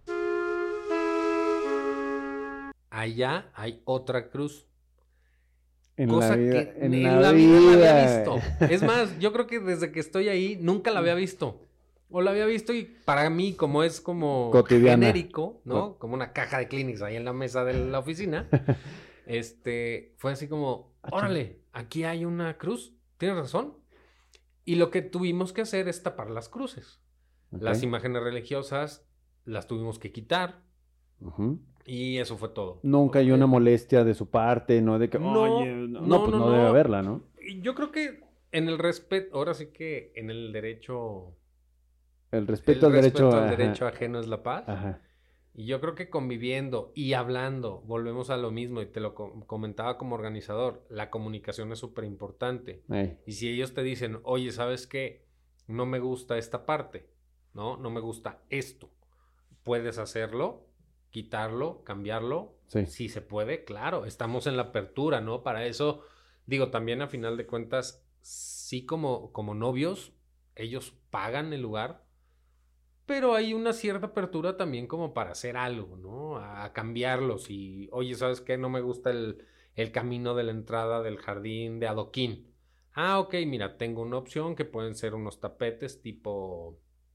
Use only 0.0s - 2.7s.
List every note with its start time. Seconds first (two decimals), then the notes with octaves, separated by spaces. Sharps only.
0.07 F4 G#4
0.90 E4
1.64 C#4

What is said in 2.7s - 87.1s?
allá hay otra cruz. En cosa la vida, que en, la, vida. la había visto. Es más, yo creo que desde que estoy ahí nunca la había visto. O la había visto y para mí, como es como genérico, ¿no? Como una caja de Kleenex ahí en la mesa de la oficina. este, fue así como, ah, órale, aquí hay una cruz. Tienes razón. Y lo que tuvimos que hacer es tapar las cruces. Las imágenes religiosas las tuvimos que quitar. Y eso fue todo. Nunca hay una molestia de su parte, ¿no? De que, no, oye, no, no, pues no, debe haberla, ¿no? Yo creo que en el respeto, ahora sí que en el derecho. El respeto al derecho. al derecho ajeno es la paz. Ajá. Y yo creo que conviviendo y hablando, volvemos a lo mismo, y te lo comentaba como organizador, la comunicación es súper importante. Y si ellos te dicen, oye, ¿sabes qué? No me gusta esta parte, ¿no? No me gusta esto. Puedes hacerlo, quitarlo, cambiarlo, sí. si se puede, claro, estamos en la apertura, ¿no? Para eso, digo, también a final de cuentas, sí como, como novios, ellos pagan el lugar, pero hay una cierta apertura también como para hacer algo, ¿no? A, cambiarlos y, oye, ¿sabes qué? No me gusta el, el, camino de la entrada del jardín de adoquín. Ah, ok, mira, tengo una opción que pueden ser unos tapetes tipo